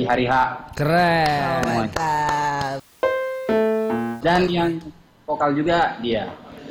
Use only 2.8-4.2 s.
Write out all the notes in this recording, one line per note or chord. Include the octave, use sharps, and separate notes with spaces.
C5
A3
A#2